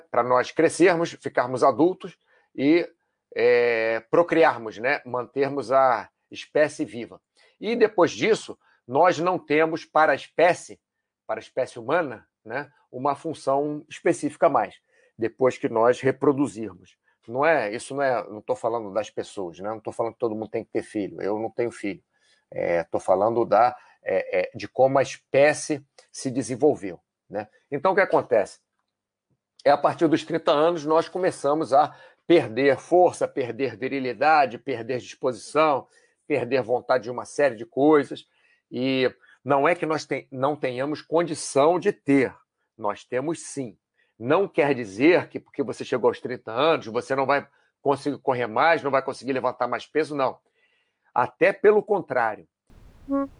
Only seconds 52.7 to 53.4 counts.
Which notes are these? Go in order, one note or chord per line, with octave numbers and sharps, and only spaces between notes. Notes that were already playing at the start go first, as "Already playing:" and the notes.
C#4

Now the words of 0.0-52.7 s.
Para nós crescermos, ficarmos adultos e é, procriarmos, né? Mantermos a espécie viva. E depois disso, nós não temos para a espécie, para a espécie humana, né, uma função específica mais, depois que nós reproduzirmos. Não é, isso não é, não estou falando das pessoas, né? não estou falando que todo mundo tem que ter filho, eu não tenho filho. Estou é, falando da, é, é, de como a espécie se desenvolveu. Né? Então, o que acontece? É a partir dos 30 anos nós começamos a perder força, perder virilidade, perder disposição, perder vontade de uma série de coisas. E não é que nós tem, não tenhamos condição de ter, nós temos sim. Não quer dizer que porque você chegou aos 30 anos, você não vai conseguir correr mais, não vai conseguir levantar mais peso, não. Até pelo contrário.